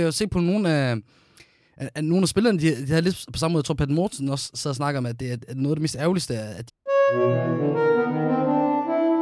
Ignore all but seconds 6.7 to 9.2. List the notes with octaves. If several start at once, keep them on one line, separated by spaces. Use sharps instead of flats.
C#5
B2
E3
D3
A#4
B3
D#3
C4
D4
E4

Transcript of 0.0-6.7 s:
jeg jo se på nogle af... Øh, at, at nogle af spillerne, de, de har lidt på samme måde, jeg tror, Pat Morten også sad og snakker om, at det er noget af det mest ærgerligste, at